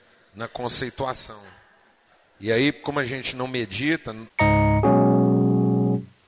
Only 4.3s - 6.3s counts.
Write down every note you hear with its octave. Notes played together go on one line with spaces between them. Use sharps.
C#2 G#2 D#5 A#5 C#7
B2 F#3 G#3 C#4 F#4 G#4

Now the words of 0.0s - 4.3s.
na conceituação. E aí, como a gente não medita